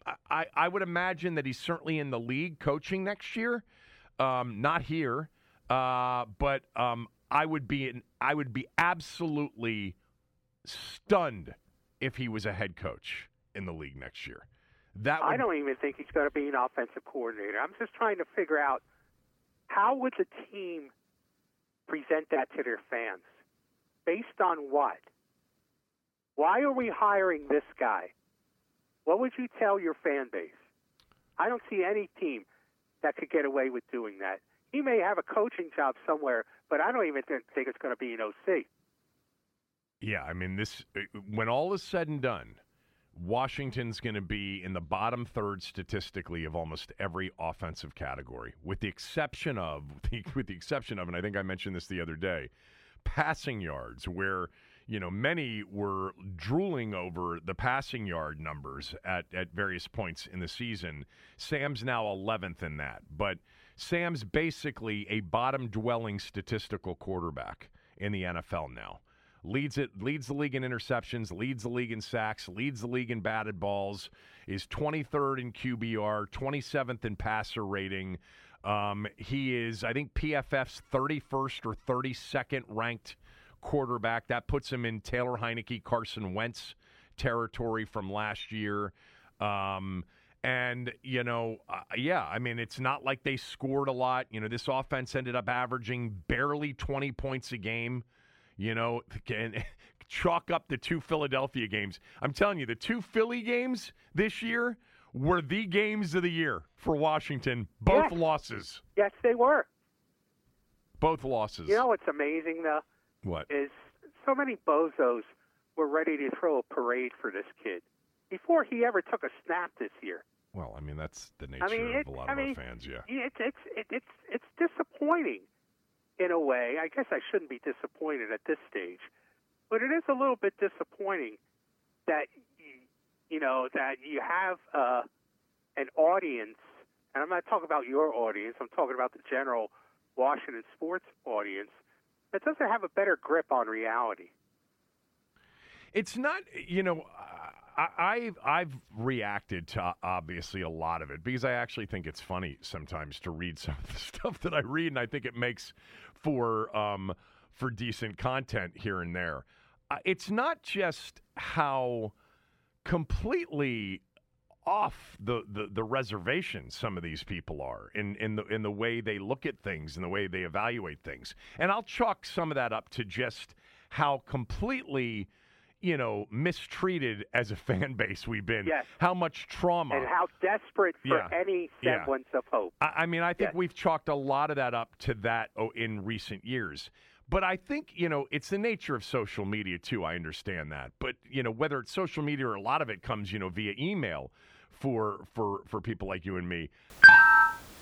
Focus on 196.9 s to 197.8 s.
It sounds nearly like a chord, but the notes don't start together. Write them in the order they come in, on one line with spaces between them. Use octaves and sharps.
G6 A5 A#5 E6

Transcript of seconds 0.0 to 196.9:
I, I would imagine that he's certainly in the league coaching next year. Um, not here, uh, but um, I would be in, I would be absolutely stunned if he was a head coach in the league next year. That would, I don't even think he's going to be an offensive coordinator. I'm just trying to figure out how would the team present that to their fans based on what? Why are we hiring this guy? What would you tell your fan base? I don't see any team that could get away with doing that. He may have a coaching job somewhere, but I don't even think it's going to be an OC. Yeah, I mean this uh, when all is said and done, Washington's going to be in the bottom third statistically of almost every offensive category, with the exception of with the exception of, and I think I mentioned this the other day, passing yards, where you know many were drooling over the passing yard numbers at at various points in the season. Sam's now 11th in that, but Sam's basically a bottom dwelling statistical quarterback in the NFL now leads it leads the league in interceptions, leads the league in sacks, leads the league in batted balls, is 23rd in QBR, 27th in passer rating. Um, he is, I think, PFF's 31st or 32nd ranked quarterback. That puts him in Taylor Heinicke, Carson Wentz territory from last year. Um, and, you know, uh, yeah, I mean, it's not like they scored a lot. You know, this offense ended up averaging barely 20 points a game. You know, can chalk up the two Philadelphia games. I'm telling you, the two Philly games this year were the games of the year for Washington. Both yes. losses. Yes, they were. Both losses. You know what's amazing though? What? Is so many bozos were ready to throw a parade for this kid before he ever took a snap this year. Well, I mean that's the nature I mean, of it, a lot I of mean, our fans. Yeah, it's it's it, it's it's disappointing in a way. I guess I shouldn't be disappointed at this stage, but it is a little bit disappointing that you know that you have uh, an audience, and I'm not talking about your audience. I'm talking about the general Washington sports audience that doesn't have a better grip on reality. It's not, you know, I, I've I've reacted to obviously a lot of it because I actually think it's funny sometimes to read some of the stuff that I read, and I think it makes for um, for decent content here and there. Uh, it's not just how completely off the, the, the reservation some of these people are in, in the in the way they look at things and the way they evaluate things. And I'll chalk some of that up to just how completely you know, mistreated as a fan base we've been. Yes. How much trauma. And how desperate for Yeah. any Yeah. semblance of hope. I, I mean, I think Yes. we've chalked a lot of that up to that oh, in recent years. But I think, you know, it's the nature of social media, too. I understand that. But, you know, whether it's social media or a lot of it comes, you know, via email for for for people like you and me.